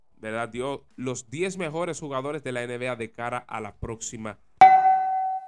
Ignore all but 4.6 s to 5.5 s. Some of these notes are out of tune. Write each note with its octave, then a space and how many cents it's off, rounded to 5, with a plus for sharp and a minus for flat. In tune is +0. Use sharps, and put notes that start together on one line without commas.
F#5 +40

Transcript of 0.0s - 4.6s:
¿verdad? Dio los 10 mejores jugadores de la NBA de cara a la próxima